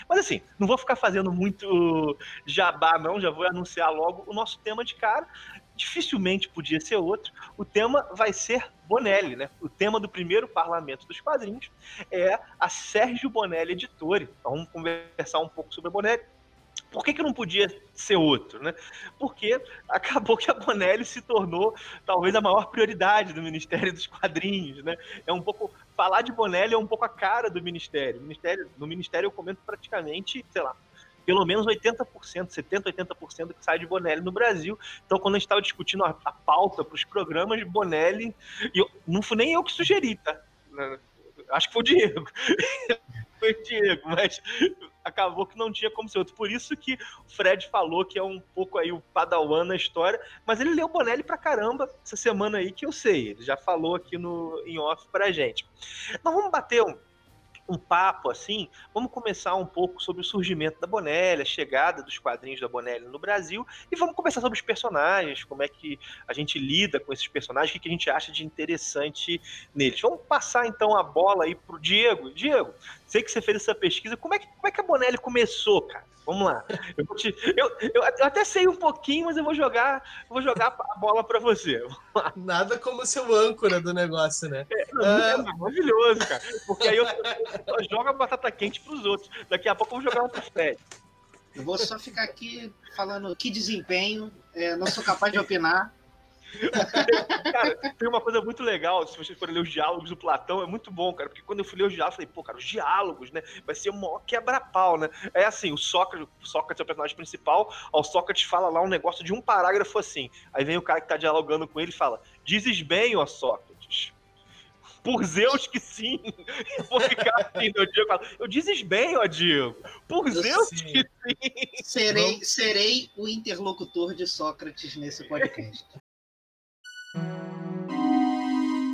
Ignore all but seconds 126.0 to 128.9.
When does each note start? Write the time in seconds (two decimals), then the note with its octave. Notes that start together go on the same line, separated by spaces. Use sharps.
126.84 F#6
127.14 E3 F#3
127.89 C4 D4 D#4 F#5 B5 C6
128.44 C4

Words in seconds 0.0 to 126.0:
Mas assim, não vou ficar fazendo muito jabá não, já vou anunciar logo o nosso tema de cara, dificilmente podia ser outro. O tema vai ser Bonelli, né? O tema do primeiro parlamento dos quadrinhos é a Sérgio Bonelli Editore. Então, vamos conversar um pouco sobre a Bonelli. Por que, que não podia ser outro, né? Porque acabou que a Bonelli se tornou talvez a maior prioridade do Ministério dos Quadrinhos, né? É um pouco falar de Bonelli é um pouco a cara do Ministério. ministério no Ministério eu comento praticamente, sei lá, pelo menos 80%, 70%, 80% do que sai de Bonelli no Brasil. Então, quando a gente estava discutindo a, a pauta para os programas, Bonelli. Eu, não fui nem eu que sugeri, tá? Acho que foi o Diego. foi o Diego, mas acabou que não tinha como ser outro. Por isso que o Fred falou que é um pouco aí o padawan na história, mas ele leu Bonelli pra caramba essa semana aí que eu sei. Ele já falou aqui no em off pra gente. Nós vamos bater um um papo assim, vamos começar um pouco sobre o surgimento da Bonelli, a chegada dos quadrinhos da Bonelli no Brasil, e vamos conversar sobre os personagens, como é que a gente lida com esses personagens, o que a gente acha de interessante neles. Vamos passar então a bola aí pro Diego. Diego, sei que você fez essa pesquisa, como é que, como é que a Bonelli começou, cara? Vamos lá. Eu, te, eu, eu, eu, até sei um pouquinho, mas eu vou jogar, vou jogar a bola para você. Nada como ser o âncora do negócio, né? É, é ah. maravilhoso, cara. Porque aí eu, eu jogo a batata quente pros outros. Daqui a pouco eu vou jogar um pro Fred. Eu vou só ficar aqui falando que desempenho, é, não sou capaz de opinar. Cara, tem uma coisa muito legal, se vocês forem ler os diálogos do Platão, é muito bom, cara, porque quando eu fui ler os diálogos, eu falei, pô, cara, os diálogos, né, vai ser o maior quebra-pau, né? É assim, o Sócrates, o Sócrates é o personagem principal, o Sócrates fala lá um negócio de um parágrafo assim, aí vem o cara que tá dialogando com ele e fala, dizes bem, ó Sócrates, por Zeus que sim. Eu vou ficar assim, meu Diego. Eu dizes bem, ó Diego. Por eu Zeus sim. que sim. Serei, serei o interlocutor de Sócrates nesse podcast.